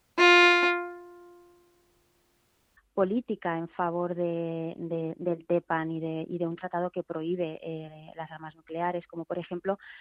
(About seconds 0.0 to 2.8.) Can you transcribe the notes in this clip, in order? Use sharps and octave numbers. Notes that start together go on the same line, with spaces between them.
F4